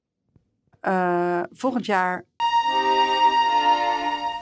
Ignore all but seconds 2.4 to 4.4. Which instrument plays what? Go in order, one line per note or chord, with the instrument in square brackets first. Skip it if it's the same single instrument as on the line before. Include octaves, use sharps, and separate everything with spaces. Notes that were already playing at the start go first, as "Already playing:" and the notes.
Already playing: [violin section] A#5
C4 D#4 G4
D4 F4 A4